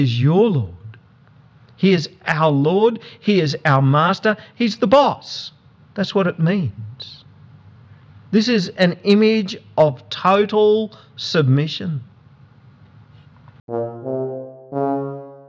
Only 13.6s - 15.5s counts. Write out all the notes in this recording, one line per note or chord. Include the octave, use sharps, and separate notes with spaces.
A#2
C3
C#3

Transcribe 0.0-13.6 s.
is your Lord. He is our Lord. He is our Master. He's the boss. That's what it means. This is an image of total submission.